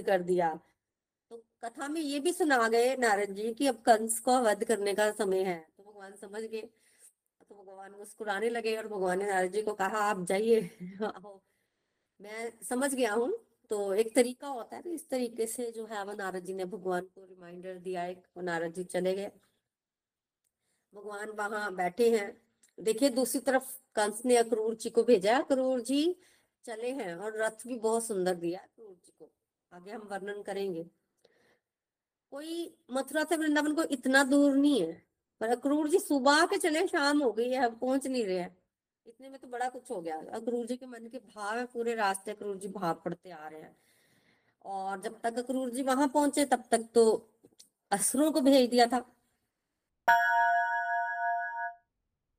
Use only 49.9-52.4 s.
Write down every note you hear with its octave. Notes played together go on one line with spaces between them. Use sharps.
F5 A#5 F#6 G#6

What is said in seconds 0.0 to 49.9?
कर दिया। कथा में ये भी सुना गए नारद जी कि अब कंस को वध करने का समय है। तो भगवान समझ गए। तो भगवान मुस्कुराने लगे और भगवान ने नारद जी को कहा, आप जाइए मैं समझ गया हूँ। तो एक तरीका होता है तो इस तरीके से जो है वो नारद जी ने भगवान को रिमाइंडर दिया एक वो नारद जी चले गए। भगवान वहाँ बैठे हैं। देखिए, दूसरी तरफ़ कंस ने अक्रूर जी को भेजा। अक्रूर जी चले हैं और रथ भी बहुत सुंदर दिया अक्रूर जी को। आगे हम वर्णन करेंगे। कोई मथुरा से वृंदावन को इतना दूर नहीं है। पर अक्रूर जी सुबह के चले, शाम हो गई है, अब पहुँच नहीं रहे हैं। इतने में तो बड़ा कुछ हो गया। अक्रूर जी के मन के भाव है, पूरे रास्ते अक्रूर जी भाव पड़ते आ रहे हैं। और जब तक अक्रूर जी वहाँ पहुँचे, तब तक तो असुरों को भेज दिया था।